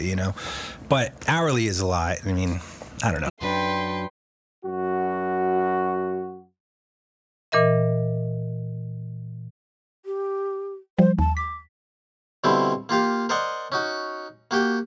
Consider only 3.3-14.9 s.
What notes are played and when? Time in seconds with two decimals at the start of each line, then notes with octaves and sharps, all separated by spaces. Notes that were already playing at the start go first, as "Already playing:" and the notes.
3.41 F#2 F#3 D4 B4 G5 C6
4.65 F#2 F#4
7.52 A#2 E3 A#4 D#5 E5
10.06 G4
10.99 F3 G3 C5
11.19 D#2 A5
11.37 D6 B6
12.44 B2 D3 G3 C4 E4
12.89 A#3 F4 G4 F5
13.29 A#4 C5 D5 D#5 F#5 G#5
13.72 C#4 D#4 F#4
14.51 A#3 F#4 G4 G5